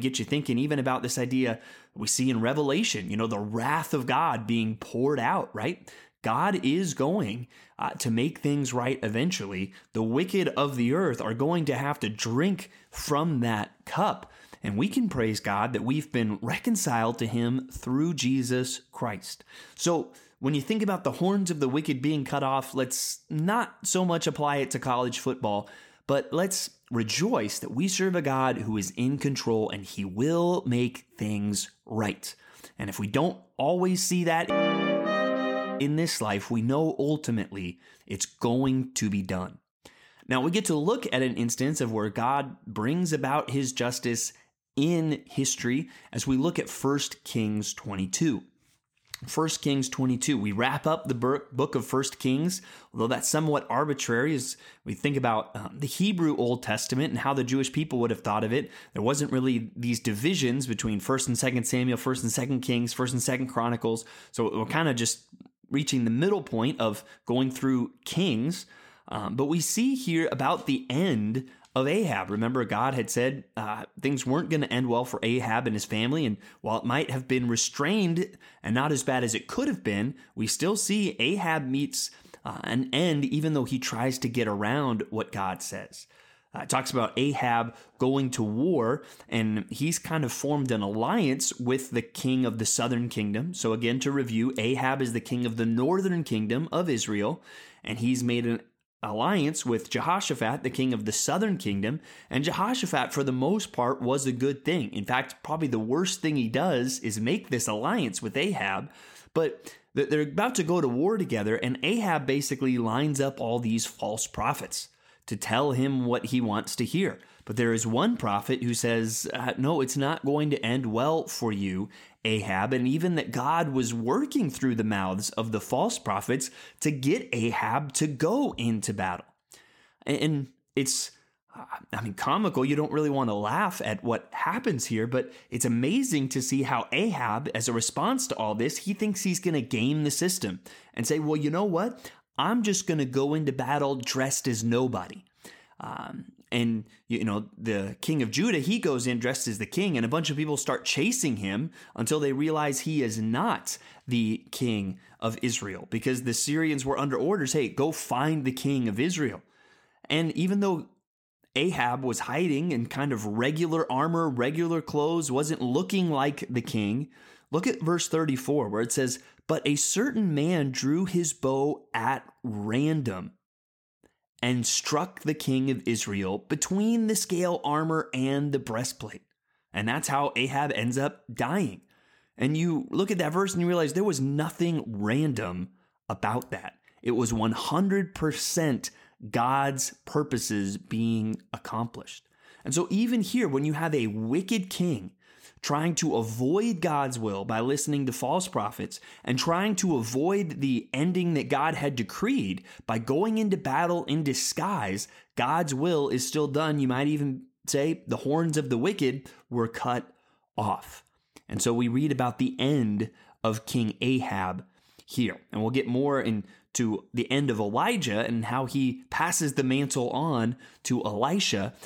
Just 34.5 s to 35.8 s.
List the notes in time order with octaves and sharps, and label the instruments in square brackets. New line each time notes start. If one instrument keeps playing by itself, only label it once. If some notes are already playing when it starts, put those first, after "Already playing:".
Already playing: [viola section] E3 G3 A#3 C#4 D5
G3 C4 D#5
D#5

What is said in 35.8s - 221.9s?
in this life, we know ultimately it's going to be done. Now we get to look at an instance of where God brings about his justice in history as we look at 1 Kings 22. 1 Kings 22. We wrap up the book of 1 Kings, although that's somewhat arbitrary as we think about um, the Hebrew Old Testament and how the Jewish people would have thought of it. There wasn't really these divisions between 1st and 2nd Samuel, 1st and 2nd Kings, 1st and 2nd Chronicles. So we're kind of just reaching the middle point of going through Kings. Um, but we see here about the end of Ahab. Remember, God had said uh, things weren't going to end well for Ahab and his family. And while it might have been restrained and not as bad as it could have been, we still see Ahab meets uh, an end, even though he tries to get around what God says. Uh, it talks about Ahab going to war, and he's kind of formed an alliance with the king of the southern kingdom. So, again, to review, Ahab is the king of the northern kingdom of Israel, and he's made an alliance with Jehoshaphat, the king of the southern kingdom. And Jehoshaphat, for the most part, was a good thing. In fact, probably the worst thing he does is make this alliance with Ahab. But they're about to go to war together, and Ahab basically lines up all these false prophets to tell him what he wants to hear. But there is one prophet who says, uh, No, it's not going to end well for you, Ahab, and even that God was working through the mouths of the false prophets to get Ahab to go into battle. And it's, I mean, comical. You don't really want to laugh at what happens here, but it's amazing to see how Ahab, as a response to all this, he thinks he's going to game the system and say, well, you know what? I'm just going to go into battle dressed as nobody. Um, and you know the king of Judah, he goes in dressed as the king, and a bunch of people start chasing him until they realize he is not the king of Israel, because the Syrians were under orders, "Hey, go find the king of Israel." And even though Ahab was hiding in kind of regular armor, regular clothes, wasn't looking like the king. Look at verse 34 where it says, But a certain man drew his bow at random and struck the king of Israel between the scale armor and the breastplate. And that's how Ahab ends up dying. And you look at that verse and you realize there was nothing random about that. It was 100% God's purposes being accomplished. And so, even here, when you have a wicked king trying to avoid God's will by listening to false prophets and trying to avoid the ending that God had decreed by going into battle in disguise, God's will is still done. You might even say the horns of the wicked were cut off. And so we read about the end of King Ahab here. And we'll get more into the end of Elijah and how he passes the mantle on to Elisha